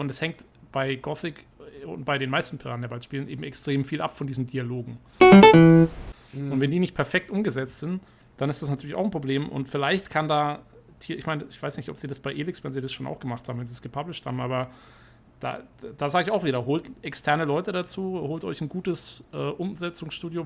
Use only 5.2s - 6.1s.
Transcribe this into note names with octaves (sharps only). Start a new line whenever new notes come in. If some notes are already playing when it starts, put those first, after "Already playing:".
F#4
G3
A4
E3